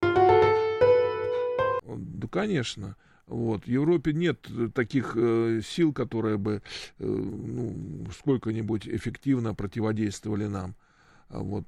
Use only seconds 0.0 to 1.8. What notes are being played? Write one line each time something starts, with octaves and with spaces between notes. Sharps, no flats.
F4
F#4
A4
A4
B4
C5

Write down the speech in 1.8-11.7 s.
Да, конечно. Вот. В Европе нет таких э, сил, которые бы э, ну, сколько-нибудь эффективно противодействовали нам. А вот.